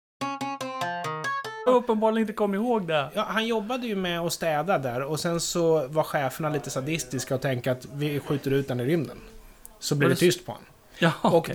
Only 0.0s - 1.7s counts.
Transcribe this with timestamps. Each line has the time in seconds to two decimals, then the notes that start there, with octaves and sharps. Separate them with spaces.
0.21 C#4
0.41 C#4
0.61 C4
0.81 F3
1.04 D#3
1.24 C#5
1.44 A4